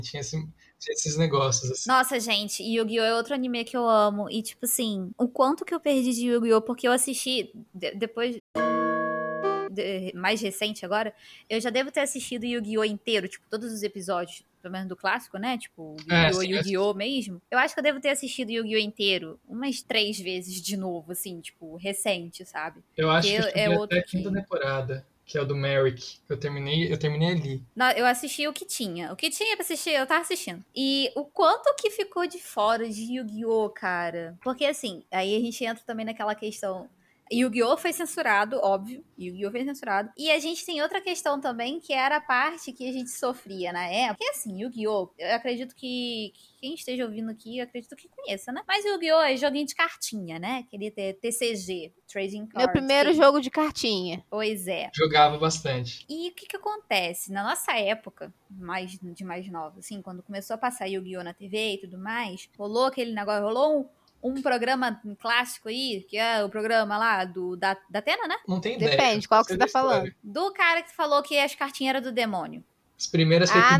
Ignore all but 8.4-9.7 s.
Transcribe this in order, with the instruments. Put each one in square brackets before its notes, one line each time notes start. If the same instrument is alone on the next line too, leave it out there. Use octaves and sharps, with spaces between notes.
[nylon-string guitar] E3 A#3 E4 [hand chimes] D#5 C#6 G#6
[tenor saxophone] G4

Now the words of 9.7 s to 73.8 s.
de- mais recente agora, eu já devo ter assistido Yu-Gi-Oh! inteiro, tipo, todos os episódios, pelo menos do clássico, né? Tipo, É, Yu-Gi-Oh! sim, Yu-Gi-Oh! mesmo. Eu acho que eu devo ter assistido Yu-Gi-Oh! inteiro umas três vezes de novo, assim, tipo, recente, sabe? Eu acho Que que eu é cheguei outro até a que- quinta temporada. Que é o do Merrick. Eu terminei, eu terminei ali. Não, eu assisti o que tinha. O que tinha pra assistir, eu tava assistindo. E o quanto que ficou de fora de Yu-Gi-Oh, cara. Porque assim, aí a gente entra também naquela questão Yu-Gi-Oh! foi censurado, óbvio. Yu-Gi-Oh! foi censurado. E a gente tem outra questão também, que era a parte que a gente sofria na época. Porque assim, Yu-Gi-Oh! Eu acredito que, quem esteja ouvindo aqui, eu acredito que conheça, né? Mas Yu-Gi-Oh! é joguinho de cartinha, né? Queria ter TCG, Trading Cards. Meu primeiro que... jogo de cartinha. Pois é. Jogava bastante. E o que que acontece? Na nossa época, mais de mais nova, assim, quando começou a passar Yu-Gi-Oh! na TV e tudo mais, rolou aquele negócio, rolou um um programa clássico aí, que é o programa lá do da, da Atena, né? Não tem ideia. Depende, qual que você tá falando? Do cara que falou que as cartinhas eram do demônio. As primeiras Ah,